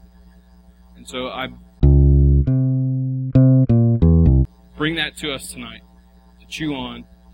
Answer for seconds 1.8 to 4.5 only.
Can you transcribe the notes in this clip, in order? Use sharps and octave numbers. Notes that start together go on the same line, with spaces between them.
C#2
C3
C3
A#2
E2
C2